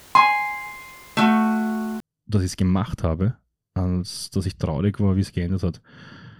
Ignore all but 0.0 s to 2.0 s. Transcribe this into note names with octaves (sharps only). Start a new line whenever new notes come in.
G#5 C6
A3 F#4